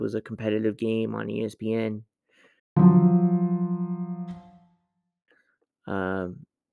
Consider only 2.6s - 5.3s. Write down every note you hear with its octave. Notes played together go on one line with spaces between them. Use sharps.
F3 F#3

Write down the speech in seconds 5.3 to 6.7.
Um,